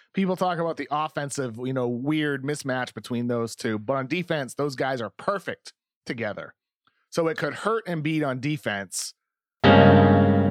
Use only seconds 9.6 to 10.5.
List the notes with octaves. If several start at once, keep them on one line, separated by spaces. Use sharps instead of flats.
G2 C#3 G#3 A#3 C4 C#4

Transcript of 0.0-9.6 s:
People talk about the offensive, you know, weird mismatch between those two, but on defense, those guys are perfect together. So it could hurt Embiid on defense,